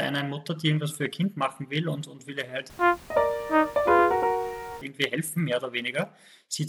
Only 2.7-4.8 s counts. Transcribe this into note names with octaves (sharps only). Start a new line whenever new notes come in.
F4
D#5
A#4 D5
D#4
D5
F4 G#4 B4
G#4 B4
F#4 A#4
F#4 A#4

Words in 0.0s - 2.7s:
eine Mutter, die irgendwas für ihr Kind machen will und, und will ihr halt